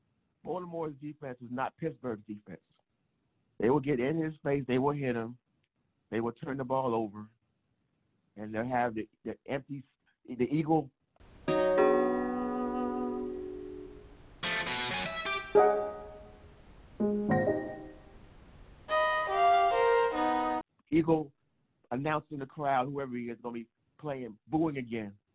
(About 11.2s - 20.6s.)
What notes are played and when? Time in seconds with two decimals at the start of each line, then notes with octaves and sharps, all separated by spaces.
11.48 F#3 D#4 C#5 D#5
11.78 B3 D4 F#4 G#4
14.44 F3 A3
14.67 B2
14.91 F#3 G#5
15.06 E5
15.26 G4
15.55 G#4 D#5 F#5
17.00 G#3
17.29 G#1 A#2 C5 F#5 A#6
17.47 D#4 G4
18.89 D#5 B5
19.30 G4 F5
19.74 A#4 C5
20.15 B3 D#4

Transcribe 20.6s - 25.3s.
eagle announcing the crowd, whoever he is, going to be playing booing again,